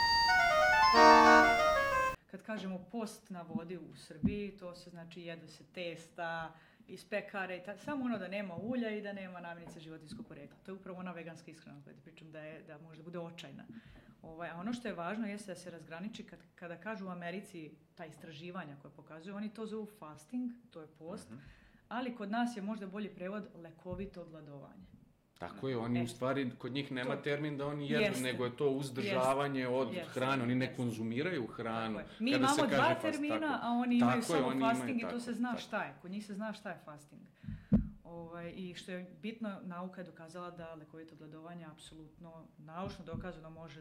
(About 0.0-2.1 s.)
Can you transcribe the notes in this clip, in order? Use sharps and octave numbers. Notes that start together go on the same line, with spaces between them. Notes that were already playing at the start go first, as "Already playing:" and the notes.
Already playing: A#5
F#5
F5
D#5
F#5
A5
C6
A#3 D#4 F#4 A#5
A5
F#5
F5
D#5
C#5
C5